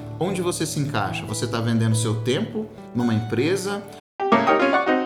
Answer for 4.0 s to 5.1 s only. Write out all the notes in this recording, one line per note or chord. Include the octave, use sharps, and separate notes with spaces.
G4
A2 C#3 A#3 C#5 D6
D#4 G4 A#4 C#5 G5 D#6
C#4 F4
D5 F#5 C#6
C4 D#4 F#4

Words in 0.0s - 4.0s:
onde você se encaixa? Você está vendendo seu tempo numa empresa,